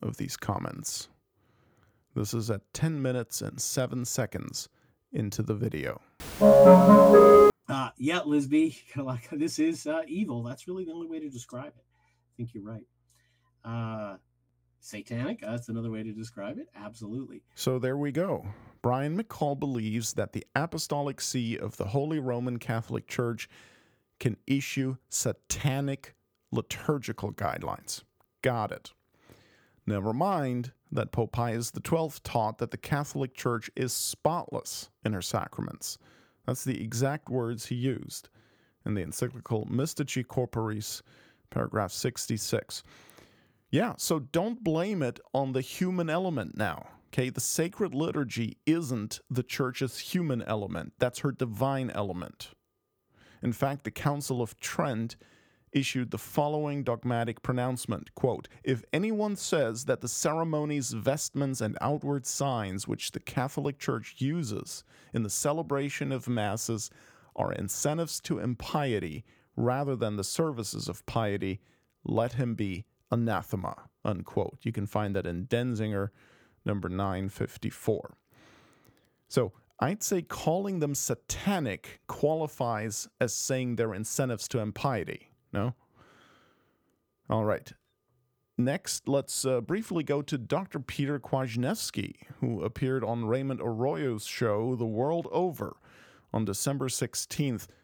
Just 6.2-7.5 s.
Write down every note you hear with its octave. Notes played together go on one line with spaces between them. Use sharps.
C#3 G#3
C#3 F#3
C#3 G#3
D#2 G#4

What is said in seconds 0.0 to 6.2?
of these comments. This is at 10 minutes and 7 seconds into the video.